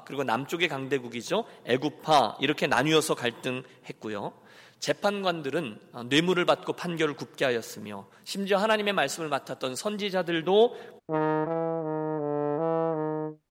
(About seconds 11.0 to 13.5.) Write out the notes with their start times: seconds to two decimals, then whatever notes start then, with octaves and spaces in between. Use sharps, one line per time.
11.10 D#3
11.47 E3
11.83 D#3
12.20 D3
12.58 E3
12.95 D#3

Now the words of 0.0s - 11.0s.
그리고 남쪽의 강대국이죠 애구파 이렇게 나뉘어서 갈등했고요. 재판관들은 뇌물을 받고 판결을 굽게 하였으며 심지어 하나님의 말씀을 맡았던 선지자들도